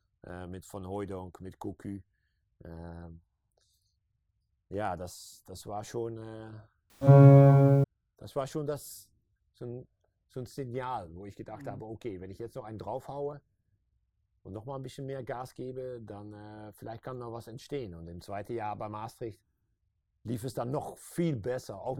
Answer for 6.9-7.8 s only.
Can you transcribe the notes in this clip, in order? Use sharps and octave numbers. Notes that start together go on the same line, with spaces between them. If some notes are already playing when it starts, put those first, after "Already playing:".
C#3